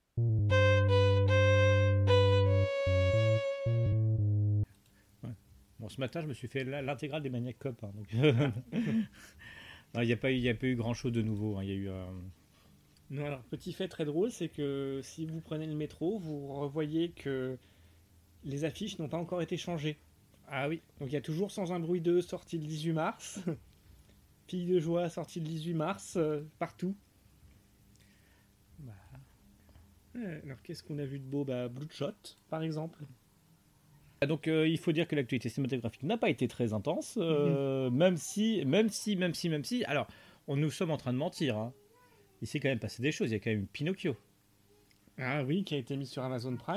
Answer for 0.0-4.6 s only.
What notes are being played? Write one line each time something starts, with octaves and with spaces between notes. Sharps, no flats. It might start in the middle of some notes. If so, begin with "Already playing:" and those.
A#2
A2
G#2
G2 C5
B4
C5
B4
C#5
F#2
A2
A#2
G#2
A2
G#2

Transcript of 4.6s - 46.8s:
Bon, ce matin, je me suis fait l'intégrale des Maniac Cop. hein, donc... Il n'y a, pas eu- il y a pas eu grand-chose de nouveau. hein, Il y a eu. euh, Non, alors, petit fait très drôle, c'est que si vous prenez le métro, vous revoyez que les affiches n'ont pas encore été changées. Ah oui. Donc il y a toujours Sans un bruit 2 sorti le 18 mars. Fille de joie, sortie le 18 mars, euh, partout. Bah. Euh, Alors, qu'est-ce qu'on a vu de beau? Bah, Bloodshot, par exemple. Ah, Donc euh, il faut dire que l'actualité cinématographique n'a pas été très intense, euh, même si, même si, même si, même si. Alors, on, nous sommes en train de mentir. Hein. Il s'est quand même passé des choses. Il y a quand même Pinocchio Ah oui, qui a été mis sur Amazon Prime.